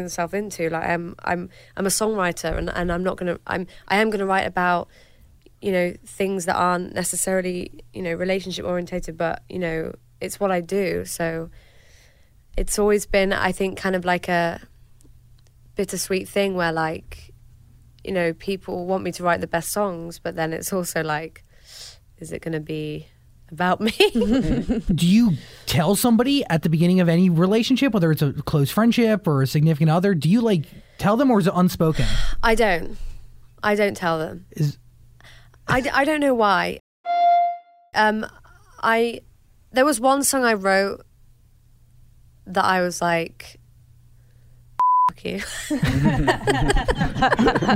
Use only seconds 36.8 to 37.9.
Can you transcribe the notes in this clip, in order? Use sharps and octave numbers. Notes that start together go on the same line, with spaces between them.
F5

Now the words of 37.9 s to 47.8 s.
Um i there was one song i wrote that i was like fuck you.